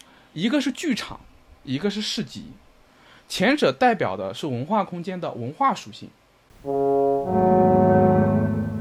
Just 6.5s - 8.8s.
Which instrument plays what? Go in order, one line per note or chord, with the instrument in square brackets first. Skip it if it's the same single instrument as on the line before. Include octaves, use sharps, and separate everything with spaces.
[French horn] C#3
[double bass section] G#1 E2 A3 [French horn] F#3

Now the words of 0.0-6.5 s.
一个是剧场，一个是市集。前者代表的是文化空间的文化属性，